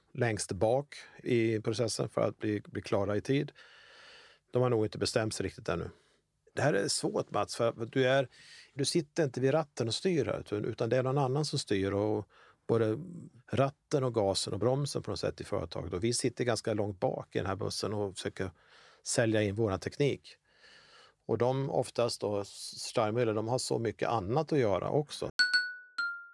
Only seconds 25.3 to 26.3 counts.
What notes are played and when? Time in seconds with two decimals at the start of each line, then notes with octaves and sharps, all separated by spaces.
25.39 F#6
25.54 F#6
25.98 F6